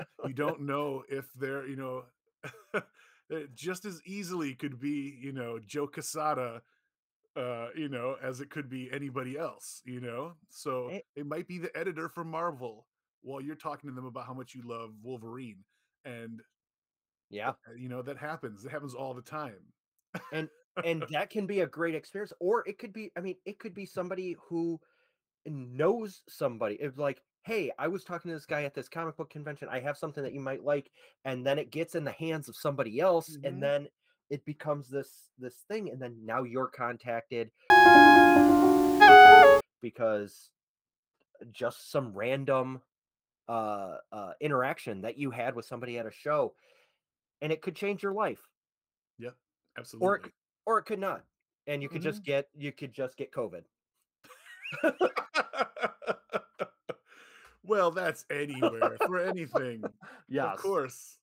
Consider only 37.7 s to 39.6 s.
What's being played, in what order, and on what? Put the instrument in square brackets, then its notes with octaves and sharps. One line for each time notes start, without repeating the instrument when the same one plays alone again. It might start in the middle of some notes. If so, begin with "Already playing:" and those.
Already playing: [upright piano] F4 F#4 [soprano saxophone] G#5
[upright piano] F4
D4
F4
F4
D4
F4
F#4
[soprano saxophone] G#5
[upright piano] G#4 [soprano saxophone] F#5
[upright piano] G#4
A4
[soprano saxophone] C#5